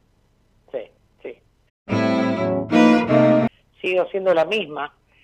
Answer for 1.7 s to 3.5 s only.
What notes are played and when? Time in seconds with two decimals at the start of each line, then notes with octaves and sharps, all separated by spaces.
1.89 A2 G3 C4 E4
2.35 E2 F#3 C#4
2.70 A2 F3 A#3 D#4 B4
3.08 C3 A3 A#3 D#4 D#5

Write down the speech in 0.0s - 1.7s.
Sí, sí.